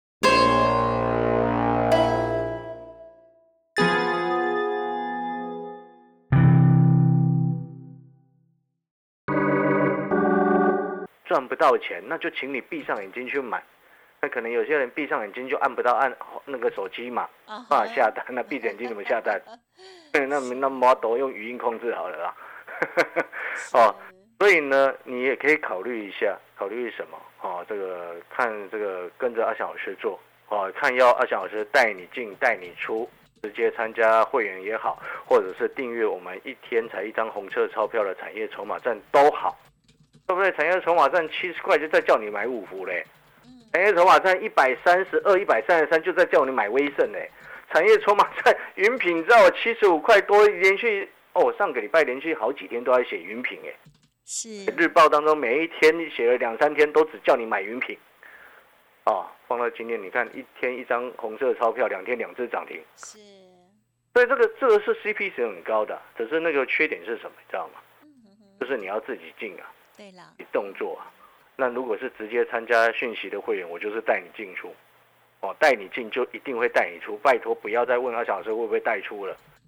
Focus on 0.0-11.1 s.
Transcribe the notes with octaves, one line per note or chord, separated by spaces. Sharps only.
A#1 C5 C#5
E4
F3 B3 G#4 A6
C3 E3
D3 G3 D#4 B4 C#5
F#3 G#3 D4 F#4 G4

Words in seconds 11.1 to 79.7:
赚不到钱，那就请你闭上眼睛去买。那可能有些人闭上眼睛就按不到按那个手机嘛，啊下单，那闭着眼睛怎么下单？那那 model 用语音控制好了啦。哦，所以呢，你也可以考虑一下，考虑什么？哦，这个看这个跟着阿翔老师做，哦，看要阿翔老师带你进带你出，直接参加会员也好，或者是订阅我们一天才一张红色钞票的产业筹码站都好，对不对？产业筹码站七十块就在叫你买五福嘞。产业筹码站一百三十二、一百三十三，就在叫你买威盛嘞。产业筹码站云品知道七十五块多，连续哦，上个礼拜连续好几天都在写云品哎。是。日报当中每一天写了两三天，都只叫你买云品。哦，放到今天你看，一天一张红色钞票，两天两只涨停。是。所以这个这个是 CP 值很高的，只是那个缺点是什么，你知道吗？就是你要自己进啊。对了。你动作啊。那如果是直接参加讯息的会员，我就是带你进出，哦，带你进就一定会带你出。拜托不要再问阿小时会不会带出了，